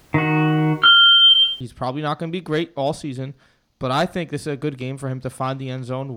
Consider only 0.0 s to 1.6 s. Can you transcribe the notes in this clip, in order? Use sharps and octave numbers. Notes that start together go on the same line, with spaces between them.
D#3 F#4
F6 G7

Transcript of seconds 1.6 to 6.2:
He's probably not going to be great all season, but I think this is a good game for him to find the end zone